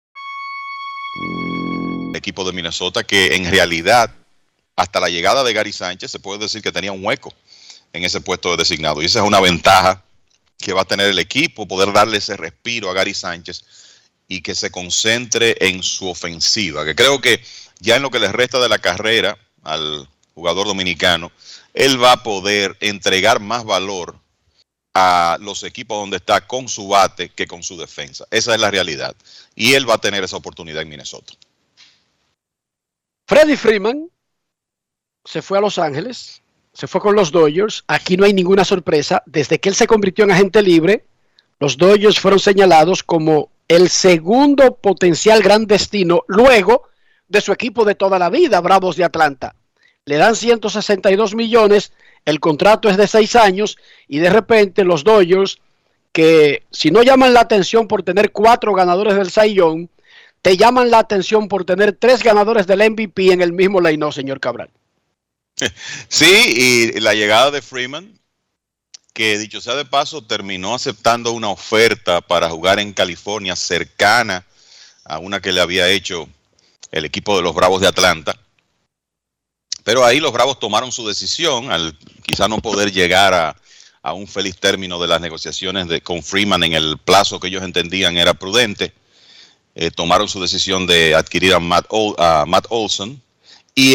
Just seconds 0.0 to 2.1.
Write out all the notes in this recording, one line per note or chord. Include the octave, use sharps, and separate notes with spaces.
C#6
F1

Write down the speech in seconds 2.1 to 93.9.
equipo de Minnesota que en realidad, hasta la llegada de Gary Sánchez, se puede decir que tenía un hueco en ese puesto de designado. Y esa es una ventaja que va a tener el equipo, poder darle ese respiro a Gary Sánchez y que se concentre en su ofensiva, que creo que ya en lo que le resta de la carrera al jugador dominicano, él va a poder entregar más valor a los equipos donde está con su bate que con su defensa. Esa es la realidad. Y él va a tener esa oportunidad en Minnesota. Freddy Freeman se fue a Los Ángeles, se fue con los Dodgers. Aquí no hay ninguna sorpresa. Desde que él se convirtió en agente libre, los Dodgers fueron señalados como el segundo potencial gran destino luego de su equipo de toda la vida, Bravos de Atlanta. Le dan 162 millones, el contrato es de seis años y de repente los Dodgers, que si no llaman la atención por tener cuatro ganadores del Young, te llaman la atención por tener tres ganadores del MVP en el mismo line señor Cabral. Sí, y la llegada de Freeman, que dicho sea de paso, terminó aceptando una oferta para jugar en California cercana a una que le había hecho el equipo de los Bravos de Atlanta. Pero ahí los Bravos tomaron su decisión, al quizá no poder llegar a, un feliz término de las negociaciones con Freeman en el plazo que ellos entendían era prudente. Eh, tomaron su decisión de adquirir a Matt, a Matt Olson. Y